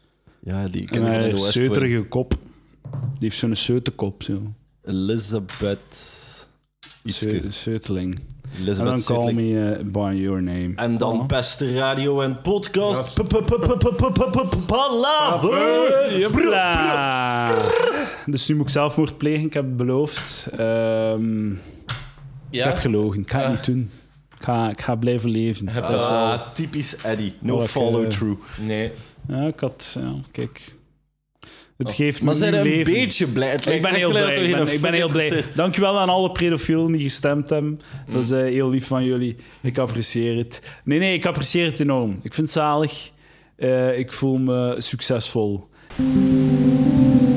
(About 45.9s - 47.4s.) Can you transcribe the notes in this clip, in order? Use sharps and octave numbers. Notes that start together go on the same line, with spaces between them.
D3 C4
G3 C4
D3 C4
B3
C3 C4
A3 D4
C3 C4
F3 B3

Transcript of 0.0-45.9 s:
Ja, die ken En ik in de zeuterige kop. Die heeft zo'n zeutenkop, zo. Elizabeth... Ietske. Zeuteling. En dan Elizabeth call me eh, by your name. En dan beste radio en podcast. Palaver. Dus nu moet ik zelfmoord plegen, ik heb het beloofd. Ehm, Ik heb gelogen, ik ga het niet doen. Ik ga, ik ga blijven leven. Heb Dat is wel- Ah, typisch Eddie. No Welke- follow through. Nee. Ja, ik had... Ja, kijk. Het geeft Maar me zijn een leven. beetje blij. Het Ik ben heel blij. Ik ben, ik ben heel blij. Dankjewel aan alle pedofielen die gestemd hebben. Dat is eh, heel lief van jullie. Ik apprecieer het. Nee, nee, ik apprecieer het enorm. Ik vind het zalig. Eh, ik voel me succesvol.